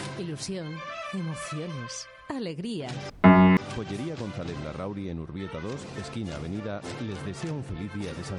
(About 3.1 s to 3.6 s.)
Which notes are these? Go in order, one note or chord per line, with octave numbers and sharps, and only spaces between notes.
F#2